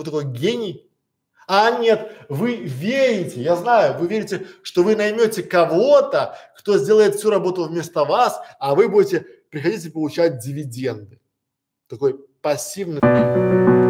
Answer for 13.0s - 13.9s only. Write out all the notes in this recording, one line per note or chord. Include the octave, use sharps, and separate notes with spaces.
B2 D5
B2
F#3
F#3
B2